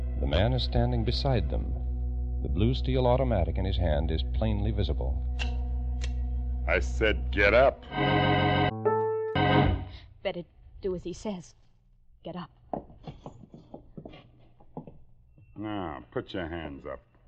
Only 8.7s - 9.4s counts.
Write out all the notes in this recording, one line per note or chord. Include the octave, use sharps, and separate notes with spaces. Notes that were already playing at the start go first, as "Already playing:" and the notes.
Already playing: A2
A4